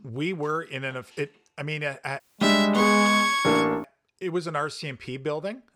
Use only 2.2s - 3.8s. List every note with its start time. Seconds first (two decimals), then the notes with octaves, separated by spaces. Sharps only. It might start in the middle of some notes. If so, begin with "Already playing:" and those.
2.41 G3 G#3 D4 E5
2.75 B3 G#4 C#6 G#6
3.45 A1 A#3 D4